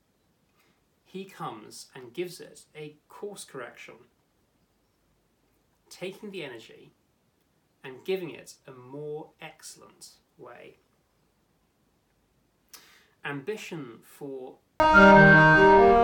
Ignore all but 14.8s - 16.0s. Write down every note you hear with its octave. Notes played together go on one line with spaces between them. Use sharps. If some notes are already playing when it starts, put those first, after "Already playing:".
Already playing: D#4
G3 F6
D#3 G6
D#4
G3
A#3